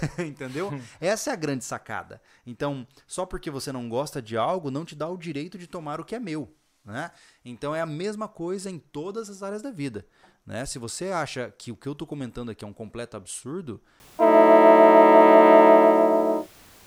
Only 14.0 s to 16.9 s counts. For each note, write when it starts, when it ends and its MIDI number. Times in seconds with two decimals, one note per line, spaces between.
14.21 16.38 54
14.21 16.38 57
14.21 16.38 63
14.21 16.38 64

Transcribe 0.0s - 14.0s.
Entendeu? Essa é a grande sacada. Então, só porque você não gosta de algo, não te dá o direito de tomar o que é meu. Né? Então é a mesma coisa em todas as áreas da vida. Né? Se você acha que o que eu tô comentando aqui é um completo absurdo,